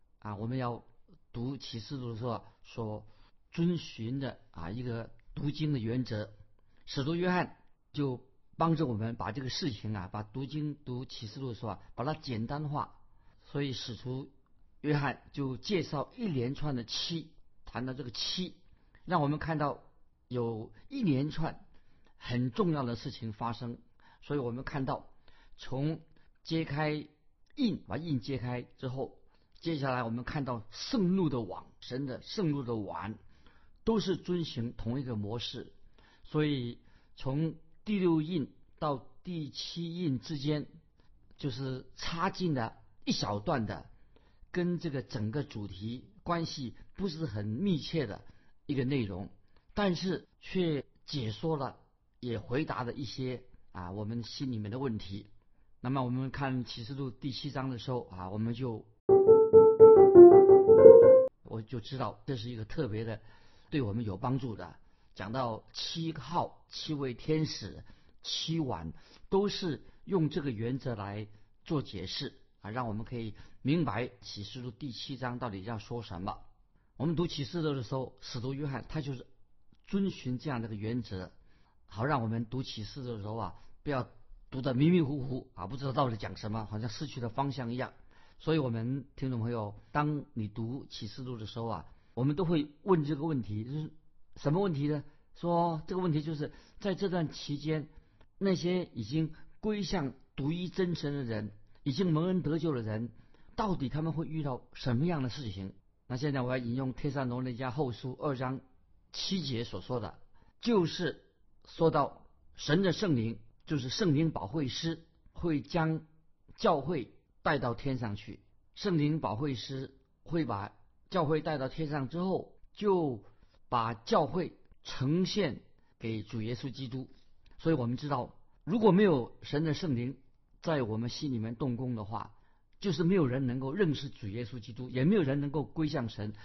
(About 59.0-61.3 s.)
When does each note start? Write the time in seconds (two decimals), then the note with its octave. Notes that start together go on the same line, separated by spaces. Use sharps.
59.09 G4
59.27 A4
59.53 A4
59.80 A4
59.96 G4
60.15 F4
60.31 G4
60.49 G4
60.67 A4
60.78 C5
60.85 A#4
61.02 C5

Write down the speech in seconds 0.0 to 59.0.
啊，我们要。读启示录的时候所遵循的啊一个读经的原则，使徒约翰就帮助我们把这个事情啊，把读经读启示录的时候啊，把它简单化。所以使徒约翰就介绍一连串的七，谈到这个七，让我们看到有一连串很重要的事情发生。所以我们看到从揭开印，把印揭开之后。接下来我们看到圣怒的网，神的圣怒的网，都是遵循同一个模式。所以从第六印到第七印之间，就是插进了一小段的，跟这个整个主题关系不是很密切的一个内容，但是却解说了，也回答了一些啊我们心里面的问题。那么我们看启示录第七章的时候啊，我们就。